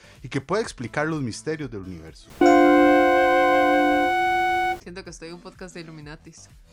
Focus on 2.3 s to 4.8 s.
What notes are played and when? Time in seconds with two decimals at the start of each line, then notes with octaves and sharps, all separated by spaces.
2.41 D4 F4 C5 F5 F#5